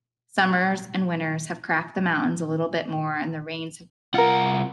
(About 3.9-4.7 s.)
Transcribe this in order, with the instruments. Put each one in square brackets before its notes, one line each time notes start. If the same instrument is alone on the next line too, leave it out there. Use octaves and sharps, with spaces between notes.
[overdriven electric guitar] C2 F#5 [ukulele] F4 A#4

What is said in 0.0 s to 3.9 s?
Summers and winters have cracked the mountains a little bit more, and the rains have